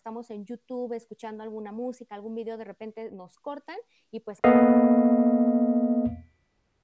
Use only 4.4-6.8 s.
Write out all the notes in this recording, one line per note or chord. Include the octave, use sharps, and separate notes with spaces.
A#3 B3 A4 D#5 F5